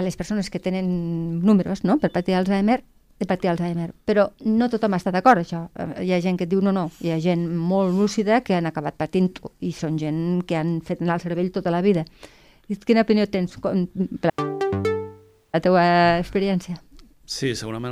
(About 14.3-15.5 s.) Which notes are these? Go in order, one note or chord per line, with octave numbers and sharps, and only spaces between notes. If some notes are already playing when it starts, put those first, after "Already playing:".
D3 G4
G4
G2
A4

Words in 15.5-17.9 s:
la teva experiència? Sí, segurament